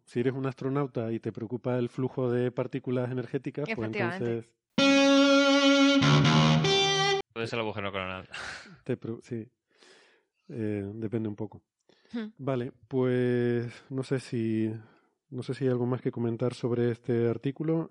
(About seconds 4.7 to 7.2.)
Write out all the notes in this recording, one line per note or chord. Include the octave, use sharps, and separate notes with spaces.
C#4
D2
D#2
G4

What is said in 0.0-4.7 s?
Si eres un astronauta y te preocupa el flujo de partículas energéticas, pues entonces